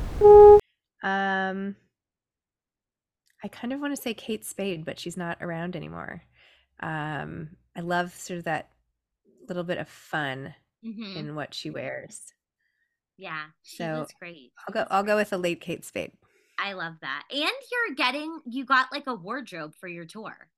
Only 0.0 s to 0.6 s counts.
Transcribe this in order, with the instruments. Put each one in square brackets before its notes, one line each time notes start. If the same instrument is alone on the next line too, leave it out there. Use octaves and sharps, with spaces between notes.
[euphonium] G#4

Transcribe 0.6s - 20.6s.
Um, I kind of want to say Kate Spade, but she's not around anymore. Um, I love sort of that little bit of fun Mhm. in what she wears. Yeah, So was great. I'll go I'll go with a late Kate Spade. I love that. And you're getting you got like a wardrobe for your tour.